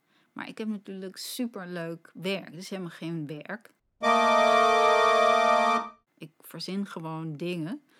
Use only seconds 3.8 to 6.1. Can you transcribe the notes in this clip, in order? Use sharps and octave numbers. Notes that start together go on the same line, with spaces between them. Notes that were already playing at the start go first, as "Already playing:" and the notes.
A3 A#3 D#5 D6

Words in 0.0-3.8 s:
Maar ik heb natuurlijk superleuk werk. Het is helemaal geen werk.